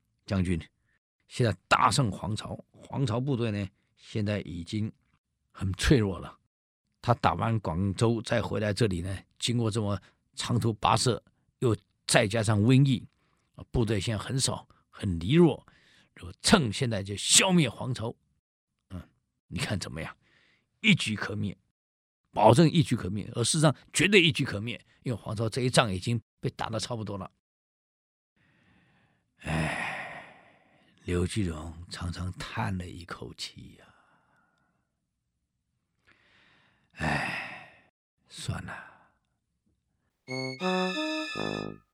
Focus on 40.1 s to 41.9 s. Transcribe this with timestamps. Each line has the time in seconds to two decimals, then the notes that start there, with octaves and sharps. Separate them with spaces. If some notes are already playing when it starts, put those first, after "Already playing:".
40.29 C3 C#7
40.61 F#3 D#6 E6 A6
40.96 D#4
41.34 G#1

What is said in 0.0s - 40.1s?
：“将军，现在大胜黄巢，黄巢部队呢现在已经很脆弱了。他打完广州再回来这里呢，经过这么长途跋涉，又再加上瘟疫，部队现在很少，很疲弱。趁现在就消灭黄巢。”你看怎么样？一举可灭，保证一举可灭，而事实上绝对一举可灭，因为黄巢这一仗已经被打得差不多了。哎，刘继荣长长叹了一口气呀、啊，哎，算了，